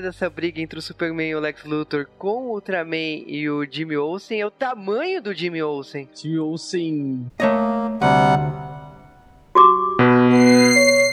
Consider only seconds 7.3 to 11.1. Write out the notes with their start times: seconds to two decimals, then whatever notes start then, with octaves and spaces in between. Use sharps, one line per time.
7.40 A3 A#3 C#5 D#5
8.02 D2 C3 G3 F#5
9.55 F#4 G4 D6
9.99 B2 B4
10.30 B3 C7
10.76 C#5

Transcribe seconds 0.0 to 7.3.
dessa briga entre o Superman e o Lex Luthor com o Ultraman e o Jimmy Olsen é o tamanho do Jimmy Olsen. Jimmy Olsen